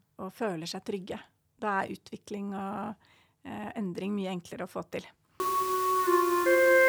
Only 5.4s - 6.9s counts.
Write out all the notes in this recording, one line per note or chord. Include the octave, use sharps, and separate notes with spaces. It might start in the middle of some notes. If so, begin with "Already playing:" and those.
Already playing: F#4
F4
C5